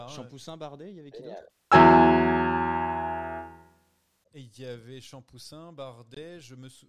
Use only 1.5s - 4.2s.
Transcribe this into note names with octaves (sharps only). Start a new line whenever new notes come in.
E2 F#3 G#5 E6